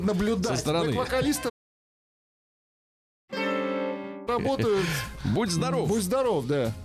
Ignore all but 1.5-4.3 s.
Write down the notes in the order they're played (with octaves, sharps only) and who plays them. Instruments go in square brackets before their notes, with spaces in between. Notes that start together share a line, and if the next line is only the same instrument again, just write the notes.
[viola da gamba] G3 C#4 D4 [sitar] A4 C5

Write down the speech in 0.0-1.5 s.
наблюдать? со стороны. Вокалисты